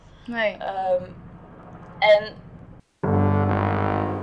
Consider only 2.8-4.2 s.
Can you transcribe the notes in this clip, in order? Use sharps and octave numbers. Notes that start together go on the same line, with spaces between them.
G1 D3
G#1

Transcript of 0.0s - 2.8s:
Nee. Ehm, en